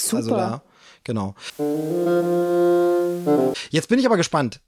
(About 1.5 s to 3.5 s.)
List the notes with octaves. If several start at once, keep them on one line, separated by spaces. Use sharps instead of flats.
D3
D#3
F3
F3
F3
D3
C3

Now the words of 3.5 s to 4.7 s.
Jetzt bin ich aber gespannt.